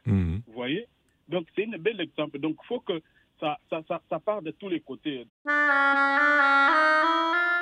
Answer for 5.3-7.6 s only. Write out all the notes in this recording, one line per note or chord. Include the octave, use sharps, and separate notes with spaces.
D4
C#4
C#4
D4
C#4
E4
D#4
E4
F4